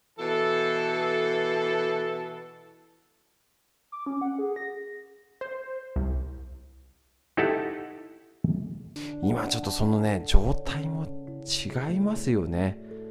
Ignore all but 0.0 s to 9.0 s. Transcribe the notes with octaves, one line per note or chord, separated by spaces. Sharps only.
B2 E3 A4
D6
C#4
F#5
G#4
A#6
C5
C2
D#4 E4 G4 A4 F#5 A5